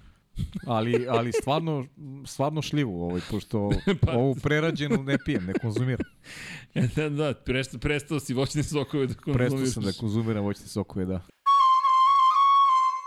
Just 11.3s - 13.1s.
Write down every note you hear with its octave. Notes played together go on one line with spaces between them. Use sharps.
C#6
C6
C#6
C6
C#6
C6
D#6
C#6
C#6
C6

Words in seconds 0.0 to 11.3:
Ali, ali stvarno, stvarno šljivu, ovaj, pošto Pa- ovu prerađenu ne pijem, ne konzumiram. da, da, prestao, prestao si voćne sokove da konzumiraš. Prestao sam da konzumiram voćne sokove, da.